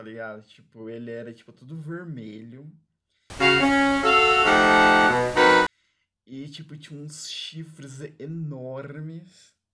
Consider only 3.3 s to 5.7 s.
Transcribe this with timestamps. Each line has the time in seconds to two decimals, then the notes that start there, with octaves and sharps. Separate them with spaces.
3.40 C#3 F#4 F5
3.60 C#4
4.03 F#4 A4 F5
4.45 F3 A3 D#4 G4 F#5
5.09 B2
5.35 F#3 C4 D#4 F#4 A#4 B4